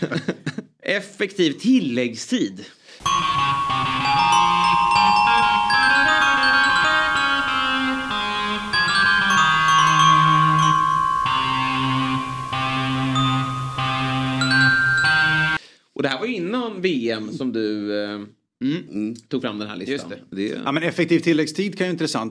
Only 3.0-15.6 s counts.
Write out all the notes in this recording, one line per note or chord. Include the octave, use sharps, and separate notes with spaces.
F3 C#6
D#3
C#3
C3
C3
C#3 G#5
F3 A#5
C6
A#5
A#5
G3 G#5
G#5
A#5
A#3
G#3 A#5
C4 G#6
G6
C#4 F6
D#4 D#6
C#4 C#6
C4
G6
C#4
F6
F3
F6
D#4 D#6
C#4 F6
C4
G#3
F3 G#6
G3 F6
G6
G#3
G3
C#6
D#3 D#6
C#6
C6
C#6
C#6
C#6
C6
C3
C3
D#6
C3
F6
G6
F6
F6
D#3 G6